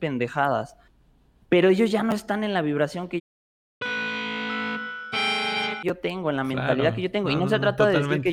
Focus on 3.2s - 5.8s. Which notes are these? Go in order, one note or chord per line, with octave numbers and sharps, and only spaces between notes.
A3 B4 F#6
E6
A3 G#4 G5 E6